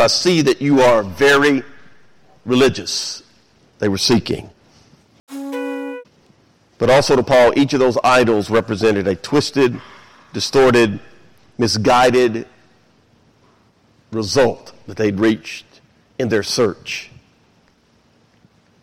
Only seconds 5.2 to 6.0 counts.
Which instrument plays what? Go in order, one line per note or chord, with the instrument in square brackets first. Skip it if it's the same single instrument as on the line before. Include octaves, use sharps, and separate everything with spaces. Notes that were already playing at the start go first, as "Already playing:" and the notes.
[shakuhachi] C#4
[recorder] B4